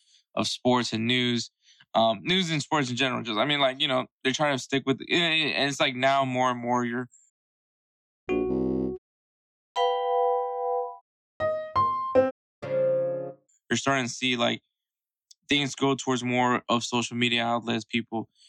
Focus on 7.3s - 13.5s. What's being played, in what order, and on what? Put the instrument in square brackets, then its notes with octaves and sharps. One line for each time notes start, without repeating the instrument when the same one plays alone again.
[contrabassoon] A#1 [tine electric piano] F#4
[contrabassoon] C2
[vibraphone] B4 F5 G5 B5
[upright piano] D#5
C6
C4
[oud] C#3 F3 D4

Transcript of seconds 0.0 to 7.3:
of sports and news, um, news and sports in general. Just I mean, like you know, they're trying to stick with, eh, eh, eh, and it's like now more and more you're